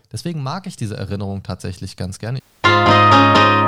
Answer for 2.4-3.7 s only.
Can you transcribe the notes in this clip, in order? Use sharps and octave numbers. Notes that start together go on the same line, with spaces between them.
G#2 F4 F5
G#2 D#4 D#5
C#4 D#4 D#5
G#2 D#4 D#5